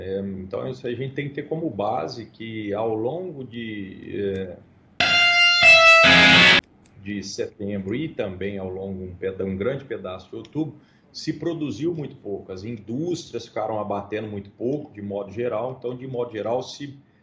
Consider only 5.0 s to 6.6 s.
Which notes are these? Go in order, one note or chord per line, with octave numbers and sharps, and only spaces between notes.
F5
E5
F2 G#3
F#3 B3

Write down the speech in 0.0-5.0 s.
É, então, a gente tem que ter como base que ao longo de, é,